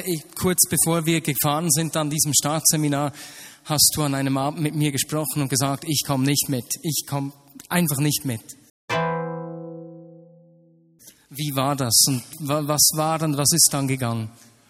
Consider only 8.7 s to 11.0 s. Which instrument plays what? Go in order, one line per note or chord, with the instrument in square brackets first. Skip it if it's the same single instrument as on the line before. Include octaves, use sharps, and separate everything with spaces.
[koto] E3 B3 E4 B4 C5 D5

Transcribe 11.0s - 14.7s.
Wie war das und was war dann, was ist dann gegangen?